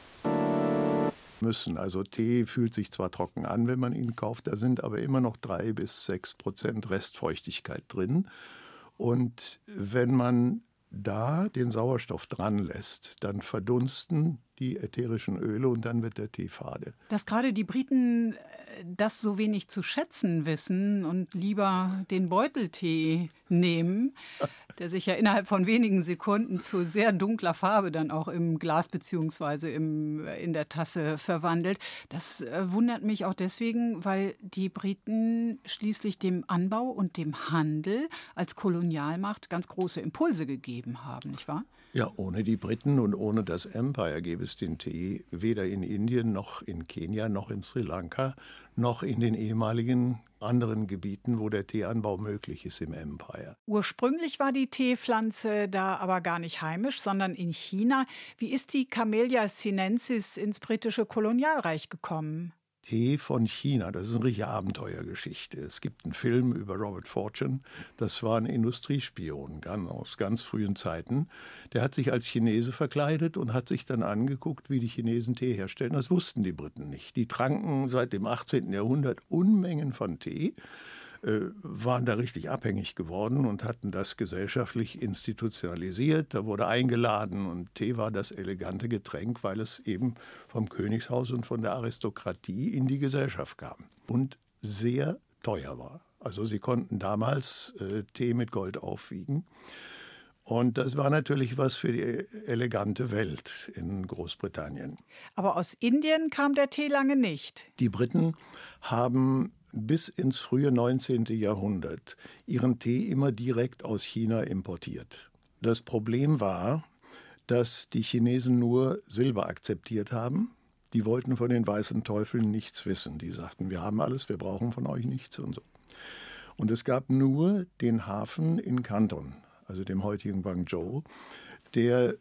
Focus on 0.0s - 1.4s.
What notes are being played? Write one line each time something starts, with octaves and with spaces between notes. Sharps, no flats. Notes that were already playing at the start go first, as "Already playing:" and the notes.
D3 F#3 A3 A#3 D4 E4